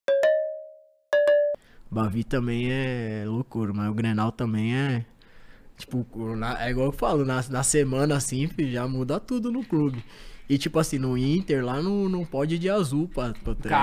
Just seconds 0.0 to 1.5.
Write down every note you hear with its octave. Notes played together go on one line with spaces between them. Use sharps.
C#5
D#5
D5
D5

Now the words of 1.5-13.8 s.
Bavi também é loucura, mas o Grenal também é. Tipo, é igual eu falo, na, na semana assim, filho, já muda tudo no clube. E tipo assim, no Inter lá não, não pode ir de azul pra, pra treinar.